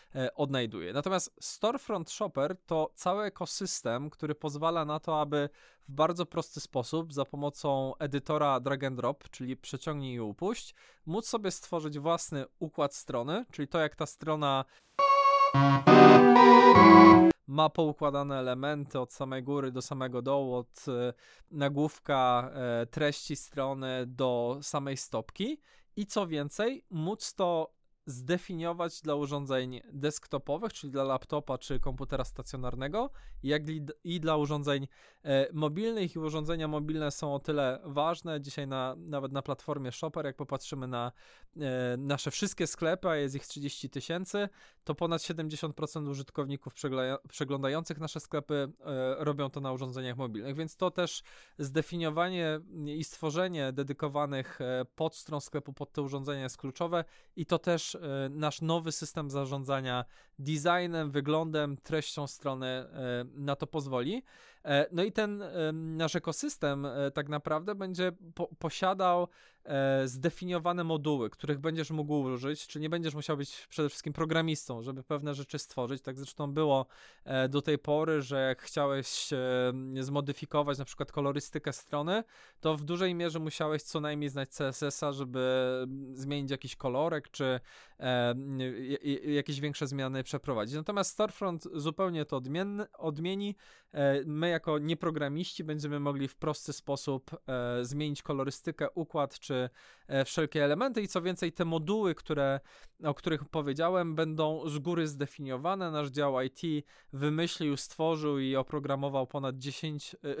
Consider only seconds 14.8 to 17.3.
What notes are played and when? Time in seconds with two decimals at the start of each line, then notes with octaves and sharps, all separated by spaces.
14.99 C#5
15.54 C#3
15.87 D3 F#3 B3 D#4 G4
16.36 A#4 B4
16.75 G#2 F#3 E4 B5 C#6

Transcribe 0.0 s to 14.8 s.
e, odnajduje. Natomiast Storefront Shopper to cały ekosystem, który pozwala na to, aby w bardzo prosty sposób za pomocą edytora drag and drop, czyli przeciągnij i upuść, móc sobie stworzyć własny układ strony, czyli to jak ta strona